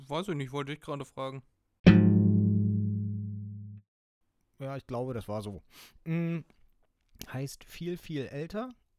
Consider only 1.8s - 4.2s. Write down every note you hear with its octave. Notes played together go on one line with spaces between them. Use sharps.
G#2 F3 F#3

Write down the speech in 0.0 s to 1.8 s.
Ja, weiß ich nicht, wollte ich gerade fragen.